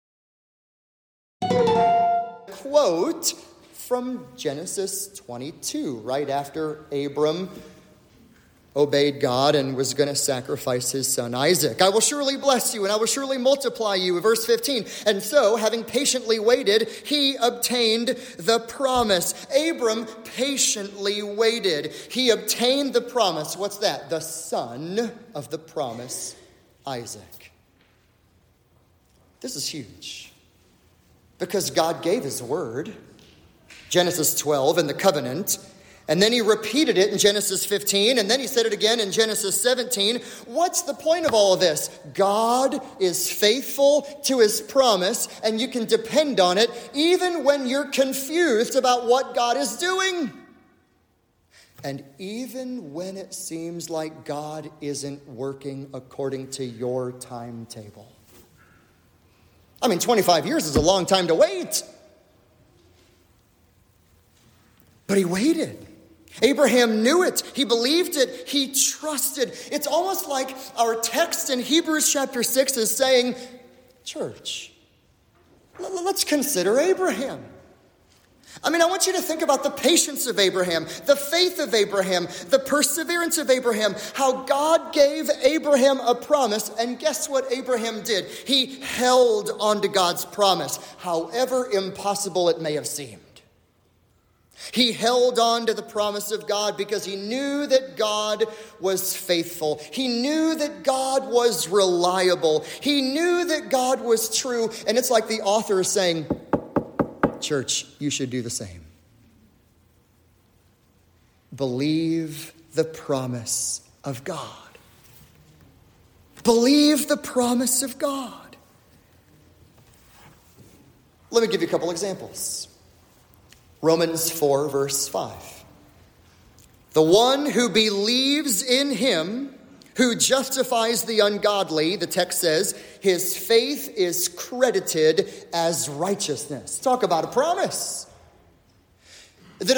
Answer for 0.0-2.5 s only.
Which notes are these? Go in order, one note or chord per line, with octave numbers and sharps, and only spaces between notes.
F#5
B4
A#4
A5
F5